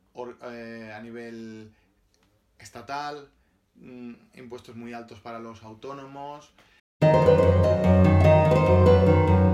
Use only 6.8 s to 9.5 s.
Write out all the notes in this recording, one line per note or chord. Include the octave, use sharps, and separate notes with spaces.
D#3 D#5
C5
F#2 B4
F#2 C5
F#2 D#5
F#2
D#3
E5
D#3 D#5
D#3
B4
C5
F#2
F#2 B4
D#3
F#2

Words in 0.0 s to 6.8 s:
eh, a nivel estatal, mmm, impuestos muy altos para los autónomos,